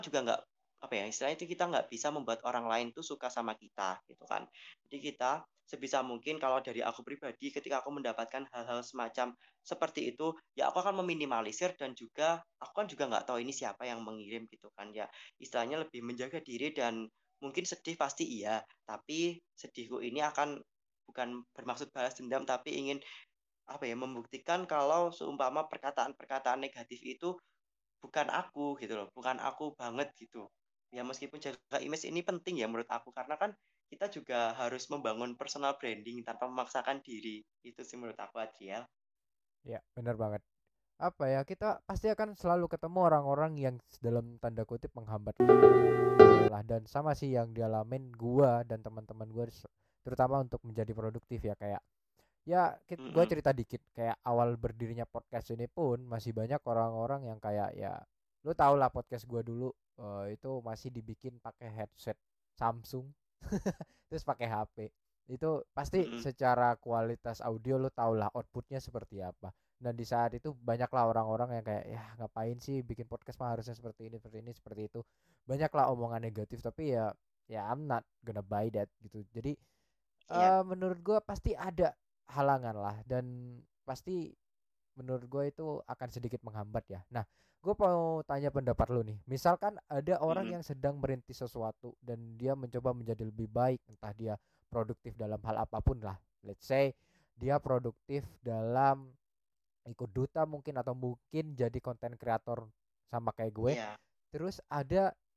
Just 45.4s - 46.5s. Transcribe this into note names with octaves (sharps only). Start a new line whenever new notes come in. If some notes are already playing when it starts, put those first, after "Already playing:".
Already playing: B2 F#4
G4
G4
A2 F3 G4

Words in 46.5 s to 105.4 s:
lah dan sama sih yang dialamin gua dan teman-teman gua terutama untuk menjadi produktif ya kayak ya kita, mm -hmm. gue cerita dikit kayak awal berdirinya podcast ini pun masih banyak orang-orang yang kayak ya lu tau lah podcast gue dulu uh, itu masih dibikin pakai headset Samsung terus pakai HP itu pasti mm -hmm. secara kualitas audio lu tau lah outputnya seperti apa dan di saat itu banyaklah orang-orang yang kayak ya ngapain sih bikin podcast mah harusnya seperti ini seperti ini seperti itu banyaklah omongan negatif tapi ya ya I'm not gonna buy that gitu jadi yeah. uh, menurut gue pasti ada halangan lah dan pasti menurut gue itu akan sedikit menghambat ya. Nah, gue mau tanya pendapat lu nih. Misalkan ada orang hmm. yang sedang merintis sesuatu dan dia mencoba menjadi lebih baik, entah dia produktif dalam hal apa pun lah. Let's say dia produktif dalam ikut duta mungkin atau mungkin jadi konten kreator sama kayak gue. Yeah. Terus ada